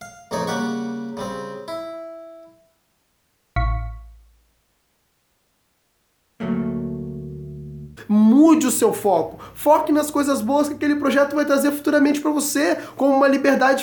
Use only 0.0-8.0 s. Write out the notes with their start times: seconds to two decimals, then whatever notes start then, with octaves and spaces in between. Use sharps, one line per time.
0.01 F5
0.31 A1 F2 C#3 D#4 C#5 D5
0.47 C#3 G3 A#3 G4 F#5 C#6
1.17 C#3 G3 C4
1.68 E4
3.56 A1 F5 C#6 B6
6.40 D2 G#2 F#3 A3 A#3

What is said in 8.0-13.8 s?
Mude o seu foco. Foque nas coisas boas que aquele projeto vai trazer futuramente para você, como uma liberdade